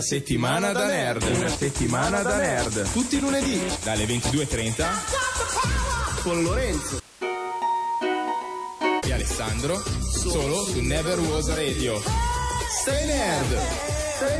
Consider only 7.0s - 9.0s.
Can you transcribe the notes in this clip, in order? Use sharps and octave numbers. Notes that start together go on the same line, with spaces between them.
F#4 A#4 D#5 A#5
A#5
D#4 F#4 B4 F#5
B5
A#5
B5
D#4 F#4 C#5 A#5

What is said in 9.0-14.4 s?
e Alessandro solo su Never Was Radio. Stay nerd. Stay